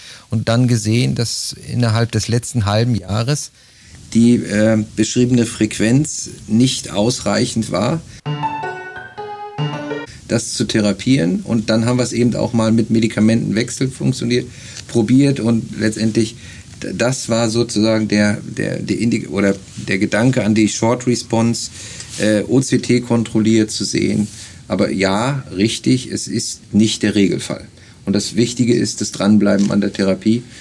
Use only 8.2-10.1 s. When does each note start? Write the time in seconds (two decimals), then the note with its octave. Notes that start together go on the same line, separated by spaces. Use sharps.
8.26 D3
8.43 A5
8.63 F#4
8.96 G6
9.18 G#4
9.58 D3
9.73 D4
9.90 A#4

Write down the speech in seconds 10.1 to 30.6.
das zu therapieren. Und dann haben wir es eben auch mal mit Medikamentenwechsel funktioniert, probiert und letztendlich das war sozusagen der, der, der, Indi oder der Gedanke an die Short Response, äh, OCT kontrolliert zu sehen. Aber ja, richtig, es ist nicht der Regelfall. Und das Wichtige ist das Dranbleiben an der Therapie,